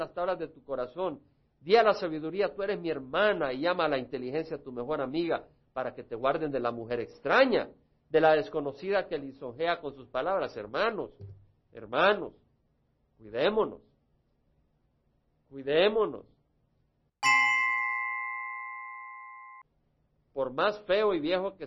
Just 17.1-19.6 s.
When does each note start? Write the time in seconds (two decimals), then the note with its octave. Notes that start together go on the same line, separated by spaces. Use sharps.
17.23 G#5 C6 B6 C7 E7